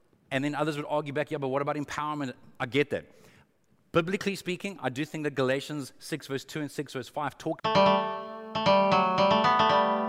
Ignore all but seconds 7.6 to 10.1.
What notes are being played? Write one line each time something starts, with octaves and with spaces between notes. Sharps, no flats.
A3
G3
A3
A3
G3
F#3
G3
A3
B3
A3
G3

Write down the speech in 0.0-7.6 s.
And then others would argue back, yeah, but what about empowerment? I get that. Biblically speaking, I do think that Galatians 6, verse 2 and 6, verse 5 talk